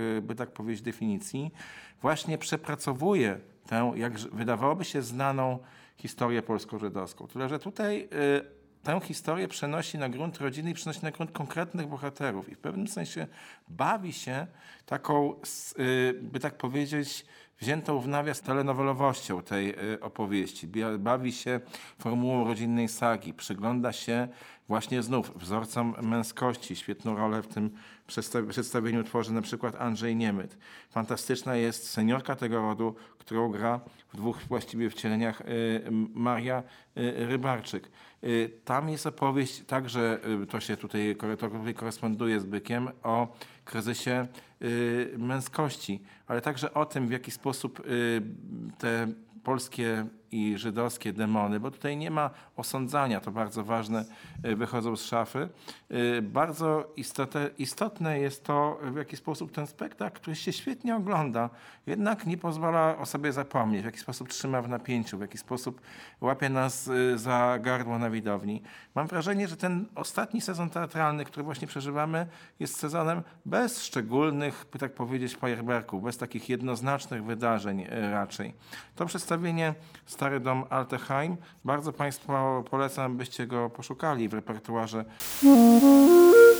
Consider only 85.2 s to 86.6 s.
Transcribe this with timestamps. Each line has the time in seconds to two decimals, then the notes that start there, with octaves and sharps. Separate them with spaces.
85.43 C#4
85.55 A#3
85.81 C#4
86.07 F4
86.33 A#4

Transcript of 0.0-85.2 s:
by tak powiedzieć, definicji, właśnie przepracowuje tę, jak wydawałoby się, znaną historię polsko-żydowską. Tyle, że tutaj y, tę historię przenosi na grunt rodziny i przenosi na grunt konkretnych bohaterów i w pewnym sensie bawi się taką, y, by tak powiedzieć, wziętą w nawias telenowelowością tej y, opowieści. Bawi się formułą rodzinnej sagi, przygląda się właśnie znów wzorcom męskości. Świetną rolę w tym przedsta- przedstawieniu tworzy na przykład Andrzej Niemyt. Fantastyczna jest seniorka tego rodu, którą gra w dwóch właściwie wcieleniach y, Maria y, Rybarczyk. Tam jest opowieść, także to się tutaj, to tutaj koresponduje z Bykiem, o kryzysie męskości, ale także o tym, w jaki sposób y, te polskie i żydowskie demony, bo tutaj nie ma osądzania, to bardzo ważne, y, wychodzą z szafy. Y, Bardzo istotne, istotne jest to, w jaki sposób ten spektakl, który się świetnie ogląda, jednak nie pozwala o sobie zapomnieć, w jaki sposób trzyma w napięciu, w jaki sposób łapie nas y, za gardło na widowni. Mam wrażenie, że ten ostatni sezon teatralny, który właśnie przeżywamy, jest sezonem bez szczególnych, by tak powiedzieć, fajerwerków, bez takich jednoznacznych wydarzeń raczej. To przedstawienie Stary Dom Alteheim, bardzo Państwu polecam, byście go poszukali w repertuarze